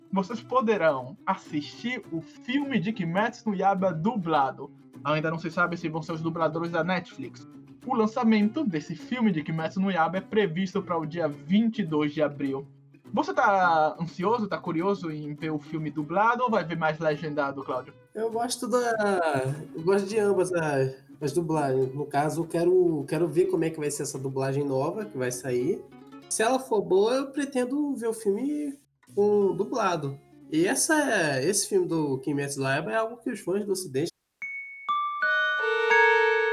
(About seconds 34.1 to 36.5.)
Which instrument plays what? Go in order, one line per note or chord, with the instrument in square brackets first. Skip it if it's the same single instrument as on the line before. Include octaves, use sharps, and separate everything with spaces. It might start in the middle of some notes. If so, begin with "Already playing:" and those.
[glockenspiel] C#7
D6
[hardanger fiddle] D#5 [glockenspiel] F#6
[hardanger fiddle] A4 A#4
[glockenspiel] A#5 G#6 C#7